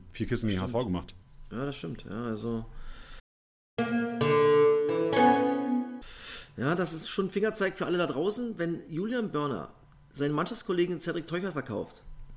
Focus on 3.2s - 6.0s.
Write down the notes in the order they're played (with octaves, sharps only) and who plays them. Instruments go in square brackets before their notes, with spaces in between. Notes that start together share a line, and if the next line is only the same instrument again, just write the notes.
[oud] A#3
D3
E3
B3 C#4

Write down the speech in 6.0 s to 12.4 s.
ja, das ist schon ein Fingerzeig für alle da draußen. Wenn Julian Börner seinen Mannschaftskollegen Cedric Teuchert verkauft,